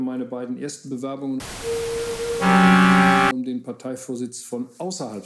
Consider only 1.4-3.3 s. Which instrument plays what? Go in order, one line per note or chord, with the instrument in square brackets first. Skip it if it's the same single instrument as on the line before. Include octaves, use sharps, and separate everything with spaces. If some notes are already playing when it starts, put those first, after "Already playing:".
[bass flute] A#4
[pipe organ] C3 G3 C#4 [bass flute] F#3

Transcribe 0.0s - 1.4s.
ja meine beiden ersten Bewerbungen